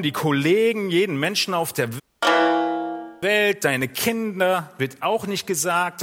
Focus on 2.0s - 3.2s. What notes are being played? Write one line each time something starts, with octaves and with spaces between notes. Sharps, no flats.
E3 F#3 A#3